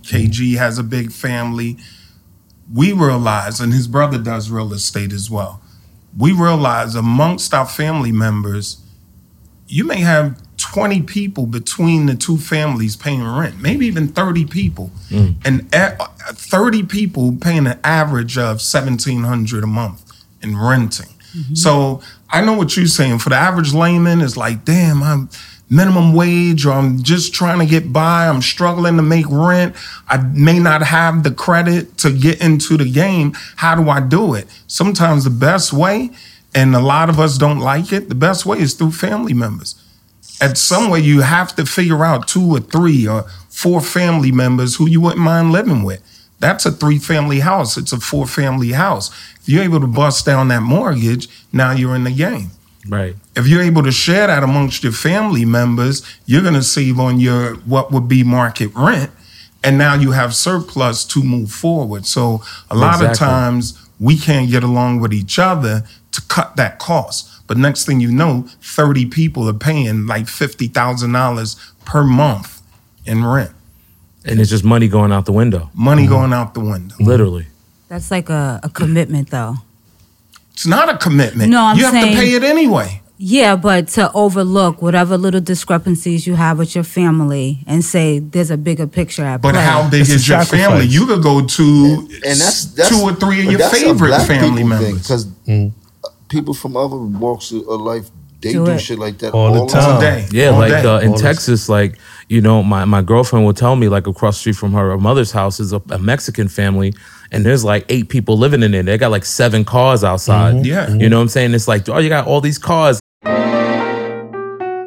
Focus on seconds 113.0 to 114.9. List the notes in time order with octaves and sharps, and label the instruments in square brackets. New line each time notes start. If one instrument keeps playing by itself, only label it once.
[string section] A#2 A3 C4 D#4 G4 [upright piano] D#5
[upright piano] D5
A#4
G4
F#4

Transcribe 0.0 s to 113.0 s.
Mm-hmm. KG has a big family. we realize, and his brother does real estate as well. We realize amongst our family members, you may have 20 people between the two families paying rent, maybe even 30 people. Mm. And a- 30 people paying an average of 1700 a month in renting. Mm-hmm. So I know what you're saying. For the average layman, it's like, damn, I'm minimum wage or I'm just trying to get by. I'm struggling to make rent. I may not have the credit to get into the game. How do I do it? Sometimes the best way, and a lot of us don't like it, the best way is through family members at some way you have to figure out two or three or four family members who you wouldn't mind living with. That's a three family house. It's a four family house. If you're able to bust down that mortgage, now you're in the game. Right. If you're able to share that amongst your family members, you're going to save on your what would be market rent, and now you have surplus to move forward. So a lot of times we can't get along with each other to cut that cost. But next thing you know, 30 people are paying like $50,000 per month in rent. And it's just money going out the window, Money mm-hmm. going out the window. literally. That's like a, a commitment, though. It's not a commitment. No, I'm you have saying- to pay it anyway. Yeah, but to overlook whatever little discrepancies you have with your family and say there's a bigger picture at But play. But how big It's is your sacrifice. family? You could go to and that's, that's two or three of your favorite family members. because mm. People from other walks of of life they Do do, shit like that All all, the time. all day. Yeah, all like day. uh, in All this- Texas, like you know, my, my girlfriend will tell me like across the street from her mother's house is a, a Mexican family, and there's like eight people living in it. They got like seven cars outside. Mm-hmm. Yeah. you know what I'm saying? It's like, oh, you got all these cars.